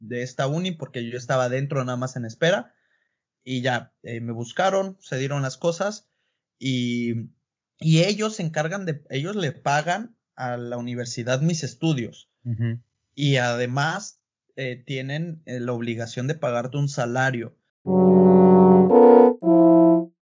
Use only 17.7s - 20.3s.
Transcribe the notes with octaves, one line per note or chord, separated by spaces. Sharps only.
G2 C#3 F#3
B3 C#4 F4 A4 A#4
F3 E4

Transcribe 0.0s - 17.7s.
de, esta uni porque yo estaba dentro nada más en espera. Y ya eh, me buscaron, se dieron las cosas. Y, y, ellos se encargan de, ellos le pagan a la universidad mis estudios. Y además eh, tienen eh, la obligación de pagarte un salario.